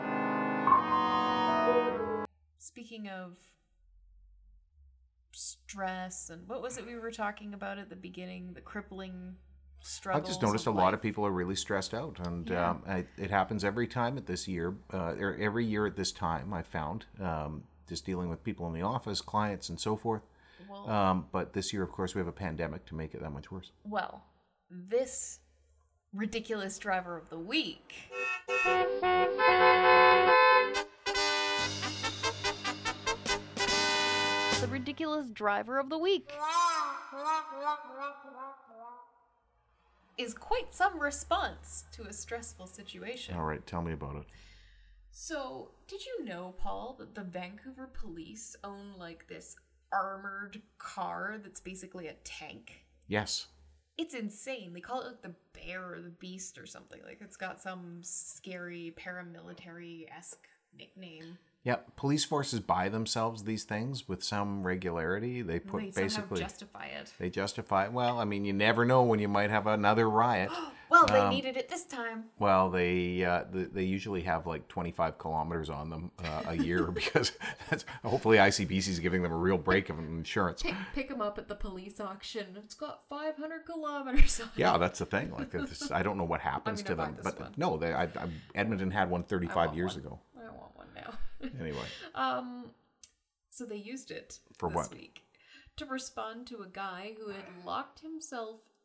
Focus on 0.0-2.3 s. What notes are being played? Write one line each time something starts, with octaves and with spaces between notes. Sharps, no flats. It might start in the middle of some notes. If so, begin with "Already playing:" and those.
Already playing: C3 D#3 G#3 B3 D4
A#2 F#3 B3 D#4 C#6
C6
C6
A#5
E5
B4
G2 E3 G#3 C#4 E4 A#4
A4